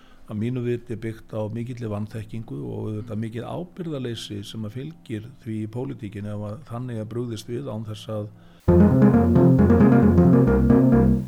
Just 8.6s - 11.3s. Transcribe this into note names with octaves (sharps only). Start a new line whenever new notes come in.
F2 F3
G#3
C3
G#3
F2 A#3
C3 F3
F2 G#3
A#3
C3 G#3
A#3
F2 G#3
F3
C3
A#3
C2 A#3
C3 A#3
C2 A#3